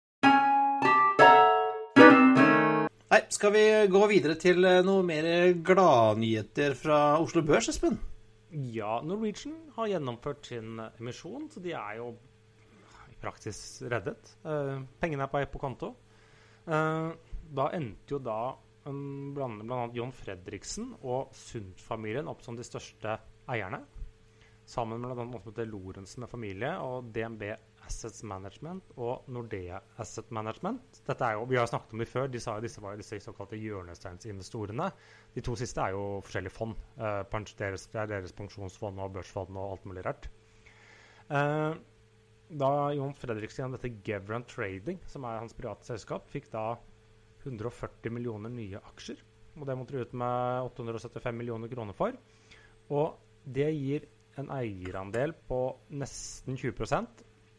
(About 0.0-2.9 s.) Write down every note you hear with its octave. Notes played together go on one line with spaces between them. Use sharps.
C#4 G#5
G4 A5
A4 C#5 E5 F#5 A#5
C#4 D#4 G4 A#4 B4 D5
C4
D#3 A3 C#4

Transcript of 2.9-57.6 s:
Nei, skal vi gå videre til eh, noe mer gladnyheter fra Oslo Børs, Espen? Ja, Norwegian har gjennomført sin emisjon, så de er jo i praksis reddet. Eh, pengene er på, på konto. Eh, da endte jo da blant, blant John Fredriksen og Sundt-familien opp som de største eierne. Sammen med bl.a. Lorentzen med familie og DNB Assets Management og Nordea Asset Management. Dette er jo, Vi har snakket om dem før. De sa jo disse var disse såkalte hjørnesteinsinvestorene. De to siste er jo forskjellige fond. Eh, deres, det er deres pensjonsfond og børsfond og alt mulig rart. Eh, da Jon Fredriksen gjennom dette Gevran Trading, som er hans private selskap, fikk da 140 millioner nye aksjer. Og det måtte de ut med 875 millioner kroner for. Og det gir en eierandel på nesten 20